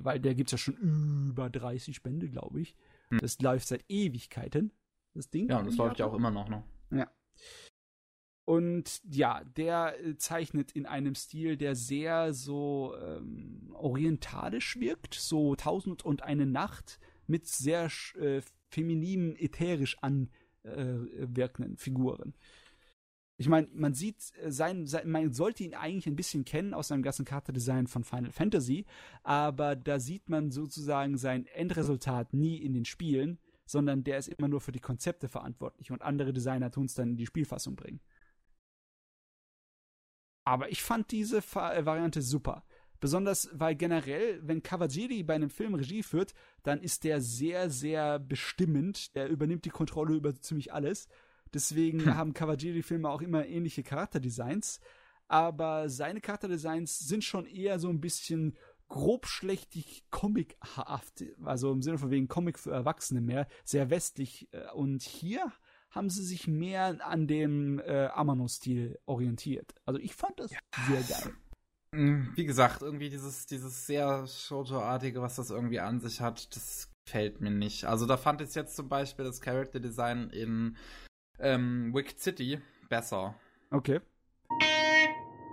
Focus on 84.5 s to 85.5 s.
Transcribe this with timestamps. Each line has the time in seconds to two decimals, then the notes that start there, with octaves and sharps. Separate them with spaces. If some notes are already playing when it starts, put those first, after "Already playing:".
Already playing: A#5
84.62 D#4